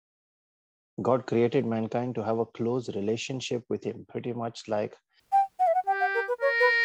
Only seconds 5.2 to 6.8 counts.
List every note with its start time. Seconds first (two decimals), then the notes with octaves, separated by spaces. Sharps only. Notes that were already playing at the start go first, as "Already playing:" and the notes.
5.32 G5
5.59 F#5
5.67 E5
5.75 F#5
5.86 G4 G5
6.00 F#5
6.15 A#4
6.28 B4
6.41 A#4 C#5
6.60 B4